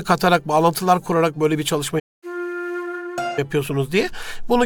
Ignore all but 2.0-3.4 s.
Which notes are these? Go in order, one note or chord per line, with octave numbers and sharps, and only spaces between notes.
F4
F5